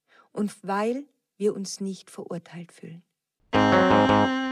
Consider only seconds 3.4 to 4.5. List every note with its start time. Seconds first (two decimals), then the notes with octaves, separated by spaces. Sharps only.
3.53 G#2 C4
3.72 F#3
3.91 G#2
4.09 G#2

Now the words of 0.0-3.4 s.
und weil wir uns nicht verurteilt fühlen.